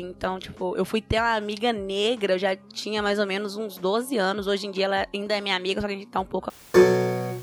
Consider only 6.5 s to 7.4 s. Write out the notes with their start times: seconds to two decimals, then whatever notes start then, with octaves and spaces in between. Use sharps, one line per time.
6.74 B2 F#3 A4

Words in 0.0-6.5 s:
Então, tipo, eu fui ter uma amiga negra, eu já tinha mais ou menos uns 12 anos. Hoje em dia ela ainda é minha amiga, só que a gente tá um pouco